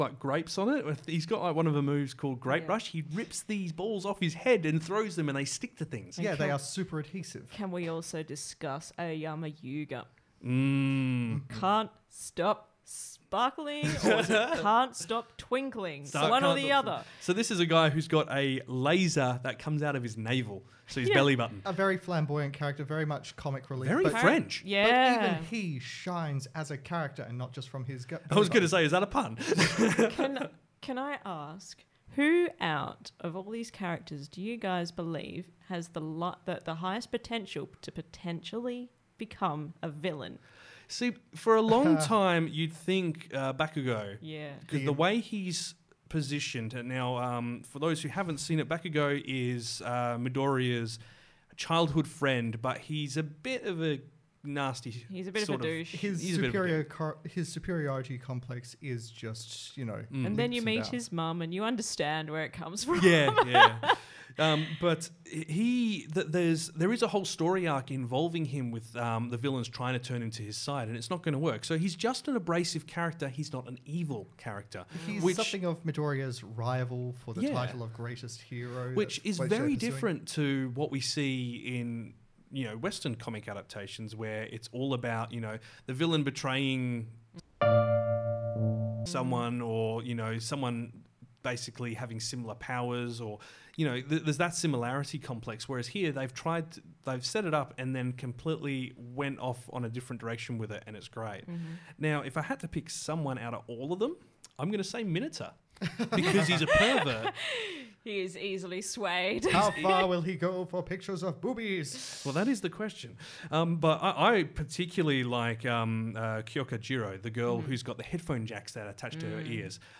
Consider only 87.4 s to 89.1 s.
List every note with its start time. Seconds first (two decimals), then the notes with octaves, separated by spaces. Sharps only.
87.61 A2 D5 F5
88.56 A2